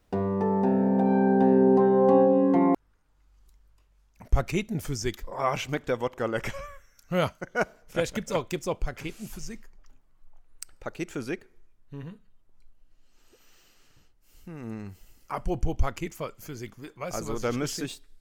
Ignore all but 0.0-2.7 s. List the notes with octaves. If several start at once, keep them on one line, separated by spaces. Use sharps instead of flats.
G2
A4
C3
G5
C3
C4
C#4
F3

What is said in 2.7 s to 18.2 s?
Paketenphysik. Oh, schmeckt der Wodka lecker. Ja. Vielleicht gibt es auch, gibt's auch Paketenphysik. Paketphysik? Apropos Paketphysik, we- weißt Also du was? da ich müsste ich